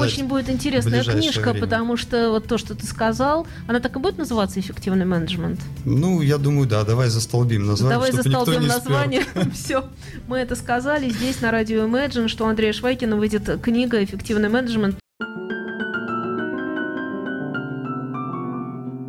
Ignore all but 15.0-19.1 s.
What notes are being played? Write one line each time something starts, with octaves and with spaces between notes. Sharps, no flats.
A3 F6
F#3
A3 G6
A3 G6
A3 F#6
A#2 F6
A#2 E6
F#3 E6
D#4 F#6
C4
G6
D#4
F#6
C4
C4 G6
G3
C4 F#6
D3
C3 F6
C3
B3 E6
C3
B3 D6
F3
C#6
B3
D6
B3
C3
C3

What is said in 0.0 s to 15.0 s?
Очень, очень будет интересная книжка, время. потому что вот то, что ты сказал, она так и будет называться «Эффективный менеджмент». Ну, я думаю, да. Давай застолбим название, Давай застолбим название. Все, мы это сказали здесь на радио Imagine, что у Андрея Швайкина выйдет книга «Эффективный менеджмент»,